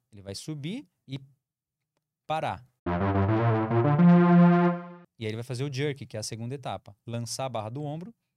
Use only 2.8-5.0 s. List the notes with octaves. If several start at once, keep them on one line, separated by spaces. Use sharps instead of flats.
F2
G2
G2
A2
A#2
A2
A#2
D3
F3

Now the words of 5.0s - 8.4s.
E aí ele vai fazer o jerk, que é a segunda etapa. Lançar a barra do ombro